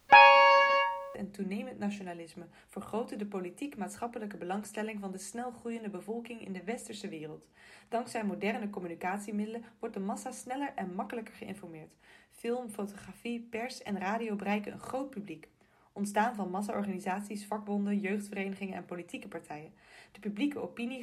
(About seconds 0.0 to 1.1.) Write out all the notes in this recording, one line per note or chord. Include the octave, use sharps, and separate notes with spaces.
C#5 G#5 A#5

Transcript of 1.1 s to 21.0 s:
en toenemend nationalisme vergroten de politiek-maatschappelijke belangstelling van de snel groeiende bevolking in de westerse wereld. Dankzij moderne communicatiemiddelen wordt de massa sneller en makkelijker geïnformeerd. Film, fotografie, pers en radio bereiken een groot publiek. Ontstaan van massaorganisaties, vakbonden, jeugdverenigingen en politieke partijen. De publieke opinie